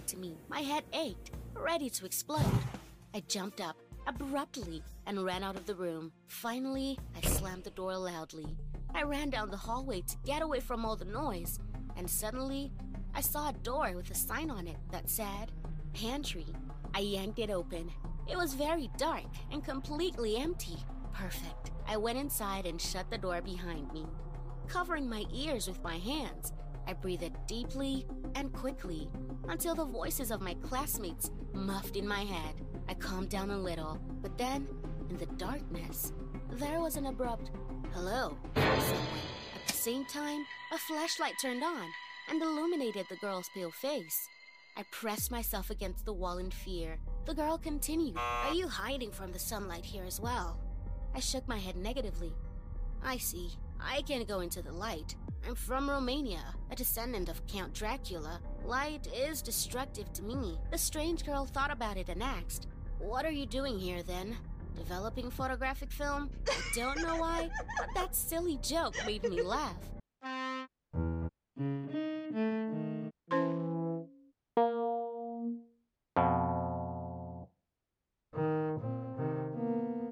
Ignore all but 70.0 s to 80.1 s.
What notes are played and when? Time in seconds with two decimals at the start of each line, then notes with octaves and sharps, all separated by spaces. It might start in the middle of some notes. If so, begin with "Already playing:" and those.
70.23 C4
70.94 E2
71.57 C#3
71.90 D#4
72.33 A3
72.69 D#3
73.31 E3 C#4 C5 C6
74.57 A#3
76.16 F2 B2
78.34 D#3
78.79 A#2 C4
79.15 C3 D#3
79.54 A#3 B3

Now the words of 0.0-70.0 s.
to me. My head ached, ready to explode. I jumped up abruptly and ran out of the room. Finally, I slammed the door loudly. I ran down the hallway to get away from all the noise, and suddenly, I saw a door with a sign on it that said, Pantry. I yanked it open. It was very dark and completely empty. Perfect. I went inside and shut the door behind me. Covering my ears with my hands, I breathed deeply and quickly until the voices of my classmates muffed in my head. I calmed down a little, but then, in the darkness, there was an abrupt hello. At the same time, a flashlight turned on and illuminated the girl's pale face. I pressed myself against the wall in fear. The girl continued, Are you hiding from the sunlight here as well? I shook my head negatively. I see. I can't go into the light. I'm from Romania, a descendant of Count Dracula. Light is destructive to me. The strange girl thought about it and asked, What are you doing here then? Developing photographic film? I don't know why, but that silly joke made me laugh.